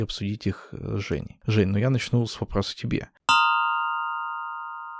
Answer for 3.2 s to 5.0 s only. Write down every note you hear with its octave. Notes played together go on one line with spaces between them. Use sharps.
A#5 C6 D#6 F6 F7